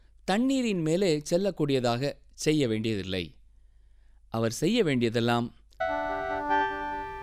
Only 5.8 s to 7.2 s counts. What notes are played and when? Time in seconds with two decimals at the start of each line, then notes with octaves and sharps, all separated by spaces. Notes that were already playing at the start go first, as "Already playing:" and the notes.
Already playing: E5 F#5
5.89 D4
6.09 G4
6.29 D4
6.50 G4 G5 A5
6.70 D4
6.91 G4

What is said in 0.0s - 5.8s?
தண்ணீரின் மேலே செல்லக்கூடியதாக செய்ய வேண்டியதில்லை. அவர் செய்ய வேண்டியதெல்லாம்